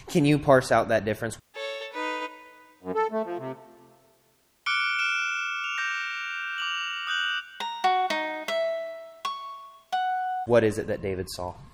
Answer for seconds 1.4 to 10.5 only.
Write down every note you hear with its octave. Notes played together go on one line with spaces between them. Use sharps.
A4 C#5
D#4 B4
F#2
A4
A3
F3
C3
D6 F6 F#6 C#7 D7 G7
F6 D7 E7
F7
D6 G6 A#6
D6 F7 F#7
D#6 F#6 G6 F#7
A#5
F#4
D#4
E5
C#6
F#5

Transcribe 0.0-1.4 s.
Can you parse out that difference?